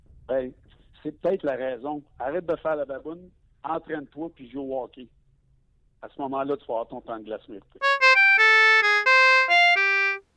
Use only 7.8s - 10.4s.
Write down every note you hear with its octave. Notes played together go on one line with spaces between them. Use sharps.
C#5
C5
G5
A4
G#4
C5
F5
G4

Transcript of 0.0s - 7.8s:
ben, c'est peut-être la raison. Arrête de faire la baboune, entraîne-toi puis joue au hockey. À ce moment-là, tu vas avoir ton temps de glace mérité.